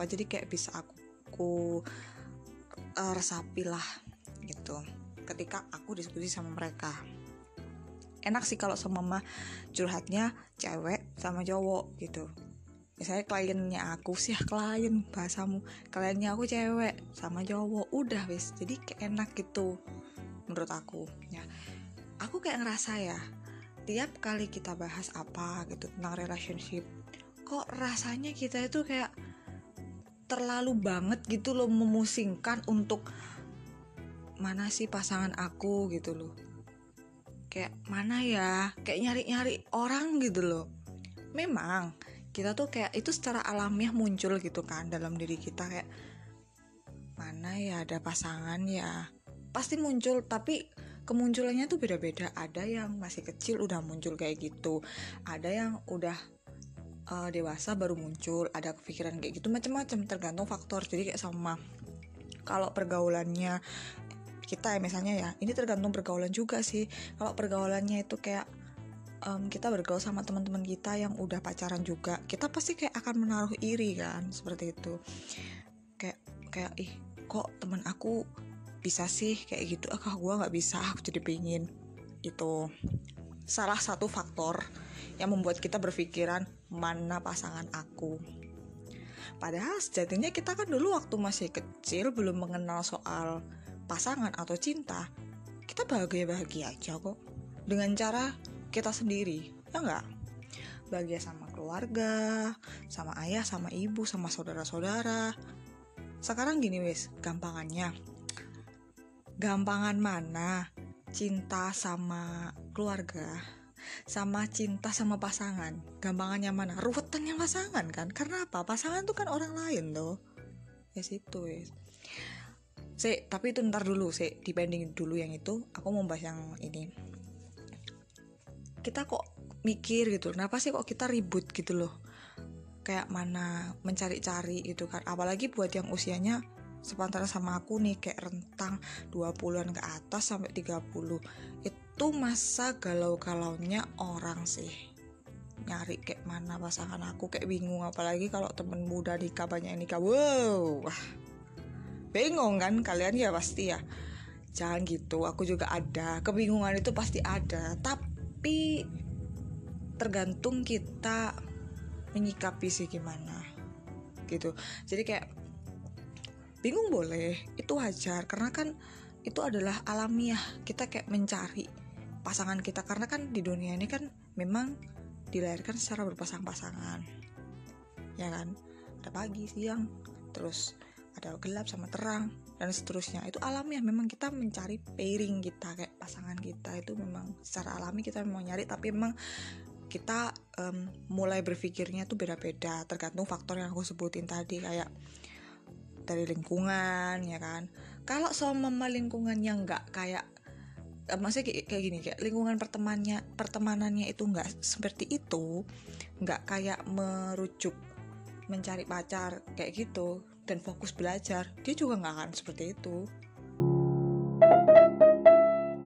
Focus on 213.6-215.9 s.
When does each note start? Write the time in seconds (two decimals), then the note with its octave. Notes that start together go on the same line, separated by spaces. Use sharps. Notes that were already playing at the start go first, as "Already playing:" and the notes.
Already playing: C#2 C#3 F3
214.42 E5
214.51 F5
214.68 D#5
214.75 E5
215.01 D#5
215.26 E5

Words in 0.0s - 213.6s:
Jadi kayak bisa aku, aku uh, resapi lah gitu. Ketika aku diskusi sama mereka. Enak sih kalau sama mama curhatnya cewek sama cowok gitu misalnya kliennya aku sih ya klien bahasamu. Kliennya aku cewek sama cowok. Udah wis. Jadi kayak enak gitu menurut aku. Ya aku kayak ngerasa ya tiap kali kita bahas apa gitu tentang relationship kok rasanya kita itu kayak terlalu banget gitu loh memusingkan untuk mana sih pasangan aku gitu loh. Kayak mana ya? Kayak nyari-nyari orang gitu loh. Memang kita tuh kayak itu secara alamiah muncul gitu kan dalam diri kita kayak mana ya ada pasangan ya? Pasti muncul tapi kemunculannya tuh beda-beda. Ada yang masih kecil udah muncul kayak gitu ada yang udah uh, dewasa baru muncul ada kepikiran kayak gitu macam-macam tergantung faktor. Jadi kayak sama kalau pergaulannya kita ya misalnya ya ini tergantung pergaulan juga sih. Kalau pergaulannya itu kayak um, kita bergaul sama teman-teman kita yang udah pacaran juga kita pasti kayak akan menaruh iri kan seperti itu. Kayak kayak ih kok teman aku bisa sih? Kayak gitu ah gue nggak bisa? Aku jadi pingin. Itu salah satu faktor yang membuat kita berpikiran mana pasangan aku. Padahal sejatinya kita kan dulu waktu masih kecil belum mengenal soal pasangan atau cinta, kita bahagia-bahagia aja kok. Dengan cara kita sendiri, ya enggak? Bahagia sama keluarga, sama ayah, sama ibu, sama saudara-saudara. sekarang gini wis gampangannya. Gampangan mana? Cinta sama keluarga sama cinta sama pasangan. Gampangannya mana? Ruwetannya pasangan kan? Karena apa? Pasangan tuh kan orang lain tuh ya situ wis. Si tapi itu ntar dulu sih dibanding dulu yang itu aku mau bahas yang ini kita kok mikir gitu kenapa sih kok kita ribut gitu loh? Kayak mana mencari-cari gitu kan. Apalagi buat yang usianya sepantaran sama aku nih kayak rentang 20-an ke atas sampai 30 itu masa galau-galaunya orang sih. Nyari kayak mana pasangan aku kayak bingung. Apalagi kalau temen muda nikah banyak yang nikah. Wow bingung kan kalian ya pasti ya. Jangan gitu aku juga ada. Kebingungan itu pasti ada. Tapi tapi tergantung kita menyikapi sih gimana gitu. Jadi kayak bingung boleh itu wajar. Karena kan itu adalah alamiah kita kayak mencari pasangan kita. Karena kan di dunia ini kan memang dilahirkan secara berpasang-pasangan. Ya kan? Ada pagi siang terus ada gelap sama terang dan seterusnya. Itu alami ya memang kita mencari pairing kita kayak pasangan kita itu memang secara alami kita mau nyari tapi memang kita um, mulai berpikirnya tuh beda-beda tergantung faktor yang aku sebutin tadi kayak dari lingkungan ya kan. Kalau sama lingkungan yang nggak kayak maksudnya kayak, kayak gini kayak lingkungan pertemanannya pertemanannya itu nggak seperti itu nggak kayak merujuk mencari pacar kayak gitu dan fokus belajar dia juga nggak akan seperti itu.